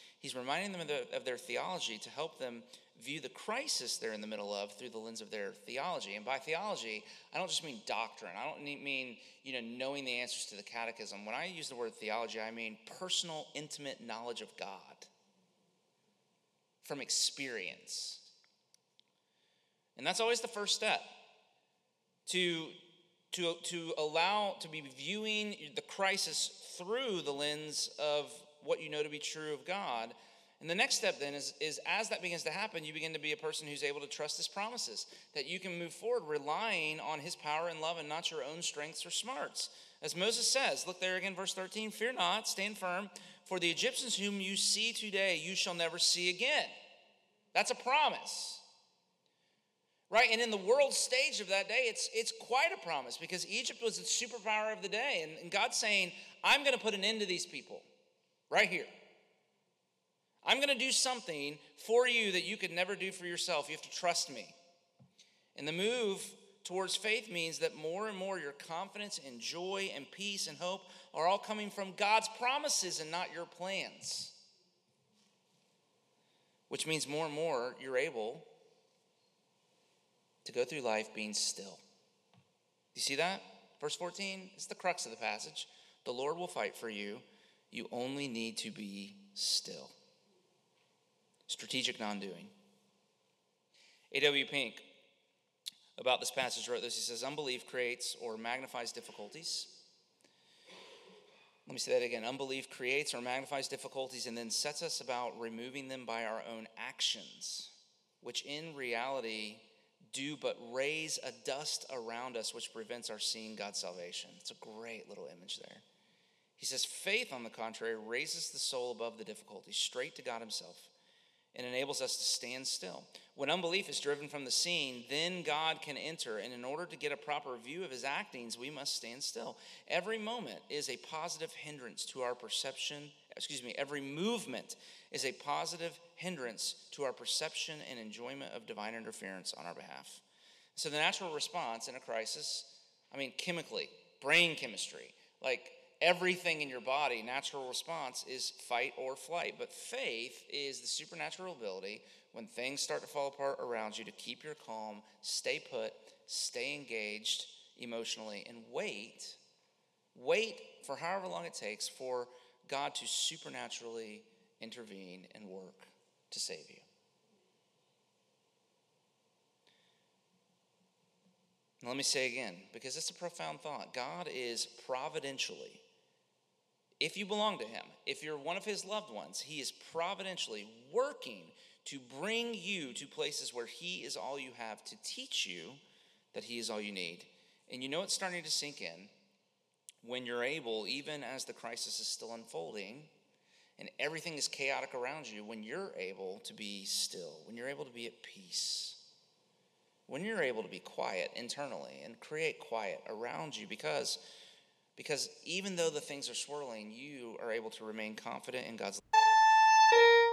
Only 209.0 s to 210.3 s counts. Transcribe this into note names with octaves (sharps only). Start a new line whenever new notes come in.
A5
A#4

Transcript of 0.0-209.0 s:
he's reminding them of, the, of their theology to help them view the crisis they're in the middle of through the lens of their theology. And by theology, I don't just mean doctrine. I don't mean, you know, knowing the answers to the catechism. When I use the word theology, I mean personal, intimate knowledge of God from experience and that's always the first step to, to, to allow, to be viewing the crisis through the lens of what you know to be true of God. And the next step then is, is as that begins to happen, you begin to be a person who's able to trust his promises, that you can move forward relying on his power and love and not your own strengths or smarts. As Moses says, look there again, verse 13 Fear not, stand firm, for the Egyptians whom you see today, you shall never see again. That's a promise right? And in the world stage of that day, it's, it's quite a promise because Egypt was the superpower of the day. And, and God's saying, I'm going to put an end to these people right here. I'm going to do something for you that you could never do for yourself. You have to trust me. And the move towards faith means that more and more your confidence and joy and peace and hope are all coming from God's promises and not your plans. Which means more and more you're able to go through life being still. You see that? Verse 14 is the crux of the passage. The Lord will fight for you. You only need to be still. Strategic non doing. A.W. Pink, about this passage, wrote this. He says, Unbelief creates or magnifies difficulties. Let me say that again. Unbelief creates or magnifies difficulties and then sets us about removing them by our own actions, which in reality do but raise a dust around us which prevents our seeing God's salvation. It's a great little image there. He says, faith, on the contrary, raises the soul above the difficulty, straight to God Himself, and enables us to stand still. When unbelief is driven from the scene, then God can enter, and in order to get a proper view of His actings, we must stand still. Every moment is a positive hindrance to our perception excuse me, every movement is a positive hindrance to our perception and enjoyment of divine interference on our behalf. So the natural response in a crisis, I mean, chemically, brain chemistry, like everything in your body, natural response is fight or flight. But faith is the supernatural ability when things start to fall apart around you to keep your calm, stay put, stay engaged emotionally, and wait. Wait for however long it takes for God to supernaturally intervene and work to save you. let me say again, because it's a profound thought. God is providentially, if you belong to Him, if you're one of His loved ones, He is providentially working to bring you to places where He is all you have, to teach you that He is all you need. And you know it's starting to sink in when you're able, even as the crisis is still unfolding and everything is chaotic around you, when you're able to be still, when you're able to be at peace, when you're able to be quiet internally and create quiet around you because because even though the things are swirling, you are able to remain confident in God's